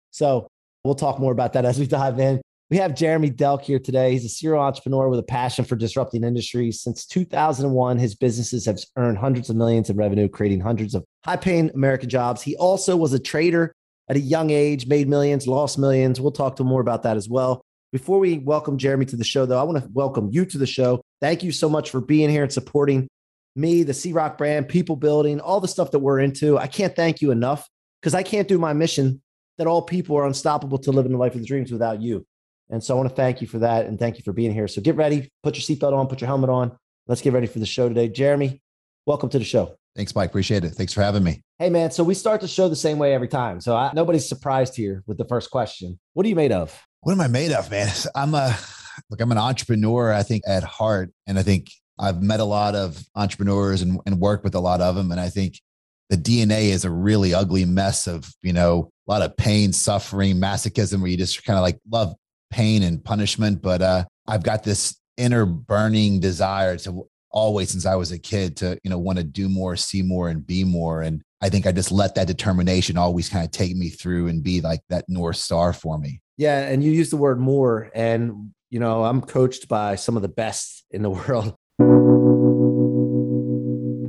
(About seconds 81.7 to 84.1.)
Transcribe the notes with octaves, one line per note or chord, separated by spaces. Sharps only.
B2 A#3 D4 F#4 B4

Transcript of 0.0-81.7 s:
So we'll talk more about that as we dive in. We have Jeremy Delk here today. He's a serial entrepreneur with a passion for disrupting industries. Since 2001, his businesses have earned hundreds of millions in revenue, creating hundreds of high paying American jobs. He also was a trader at a young age, made millions, lost millions. We'll talk to more about that as well. Before we welcome Jeremy to the show, though, I want to welcome you to the show. Thank you so much for being here and supporting me, the C Rock brand, people building, all the stuff that we're into. I can't thank you enough because I can't do my mission that all people are unstoppable to live in the life of the dreams without you. And so I want to thank you for that and thank you for being here. So get ready, put your seatbelt on, put your helmet on. Let's get ready for the show today. Jeremy, welcome to the show. Thanks, Mike. Appreciate it. Thanks for having me. Hey, man. So we start the show the same way every time. So I, nobody's surprised here with the first question. What are you made of? What am I made of, man? I'm a look. I'm an entrepreneur. I think at heart, and I think I've met a lot of entrepreneurs and, and worked with a lot of them. And I think the DNA is a really ugly mess of you know a lot of pain, suffering, masochism, where you just kind of like love pain and punishment. But uh, I've got this inner burning desire to always since I was a kid to, you know, want to do more, see more, and be more. And I think I just let that determination always kind of take me through and be like that North Star for me. Yeah. And you use the word more. And, you know, I'm coached by some of the best in the world.